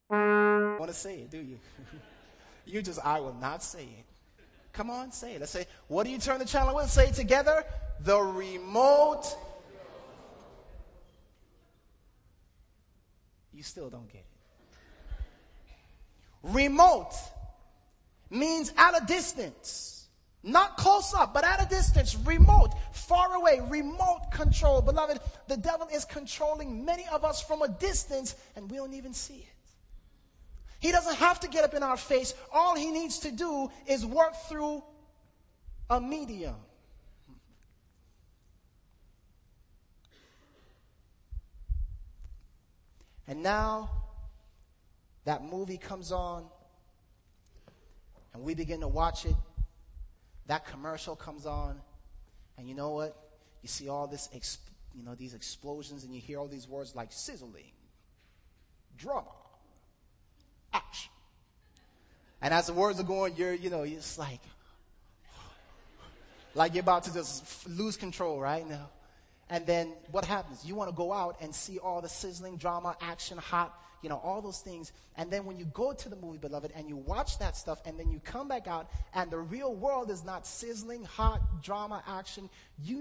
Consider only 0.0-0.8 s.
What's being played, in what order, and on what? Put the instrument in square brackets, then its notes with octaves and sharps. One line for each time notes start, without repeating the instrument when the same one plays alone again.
[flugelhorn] G#3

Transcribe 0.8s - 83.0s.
want to say it, do you? you just, I will not say it. Come on, say it. Let's say, what do you turn the channel with? Say it together. The remote. You still don't get it. Remote means at a distance. Not close up, but at a distance, remote, far away, remote control. Beloved, the devil is controlling many of us from a distance and we don't even see it. He doesn't have to get up in our face. All he needs to do is work through a medium. And now that movie comes on and we begin to watch it. That commercial comes on and you know what? You see all this, exp- you know, these explosions and you hear all these words like sizzling, drama, action. And as the words are going, you're, you know, you're like, like you're about to just lose control right now. And then what happens? You want to go out and see all the sizzling drama, action, hot, you know, all those things. And then when you go to the movie, beloved, and you watch that stuff, and then you come back out, and the real world is not sizzling, hot, drama, action, you